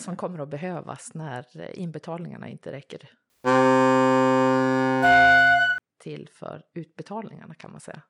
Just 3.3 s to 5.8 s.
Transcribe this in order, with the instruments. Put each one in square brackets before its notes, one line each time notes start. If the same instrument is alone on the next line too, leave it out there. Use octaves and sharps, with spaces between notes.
[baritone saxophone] C3
[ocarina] F5 [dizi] F#6